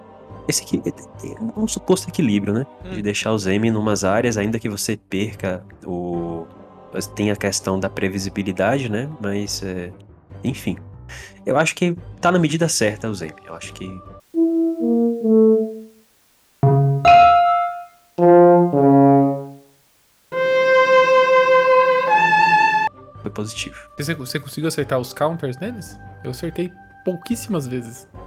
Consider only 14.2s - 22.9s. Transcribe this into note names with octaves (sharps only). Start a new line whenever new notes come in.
E4
A#3
A3
C#3
F5 E6 D#7
F3
C#3
C5
A5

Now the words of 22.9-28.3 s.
foi positivo. Você, você conseguiu acertar os counters neles? Eu acertei pouquíssimas vezes.